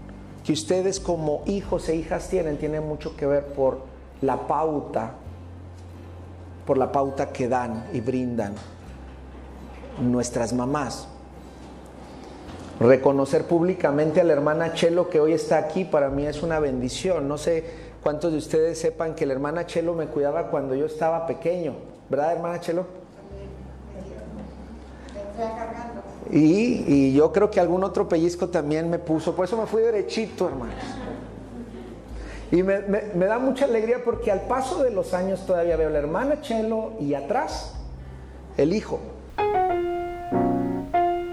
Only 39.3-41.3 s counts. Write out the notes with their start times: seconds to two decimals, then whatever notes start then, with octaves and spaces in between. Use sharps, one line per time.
39.38 G#4 G#5
39.54 F#4 F#5
39.69 F4 F5
40.31 B2 F#3 C#4 F4
40.94 F4 F5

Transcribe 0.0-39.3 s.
que ustedes como hijos e hijas tienen tiene mucho que ver por la pauta por la pauta que dan y brindan nuestras mamás. Reconocer públicamente a la hermana Chelo que hoy está aquí para mí es una bendición. No sé cuántos de ustedes sepan que la hermana Chelo me cuidaba cuando yo estaba pequeño, ¿verdad hermana Chelo? Y, y yo creo que algún otro pellizco también me puso, por eso me fui derechito, hermanos. Y me, da mucha alegría porque al paso de los años todavía veo a la hermana Chelo y atrás el hijo,